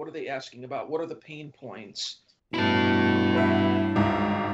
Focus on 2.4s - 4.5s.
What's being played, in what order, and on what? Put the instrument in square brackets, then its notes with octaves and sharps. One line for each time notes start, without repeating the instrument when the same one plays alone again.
[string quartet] G2 [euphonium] B2 [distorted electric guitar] E4 A5
[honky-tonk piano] B4 E5 F#5
G#1 C#2 G#2